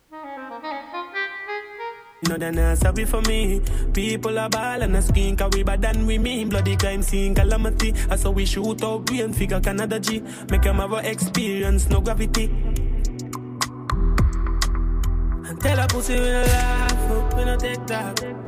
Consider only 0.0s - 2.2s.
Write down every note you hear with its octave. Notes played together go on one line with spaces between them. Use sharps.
D#4
C#4
C4
A#3
D#4
C#4
F4
G4
G#4
A#4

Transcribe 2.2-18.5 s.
know they not sorry for me. People are ball and a skin Cause we bad than we mean. Bloody crime scene calamity. I saw we shoot out brain figure Canada G Make them have a experience no gravity and tell a pussy we no laugh, oh, we no take that.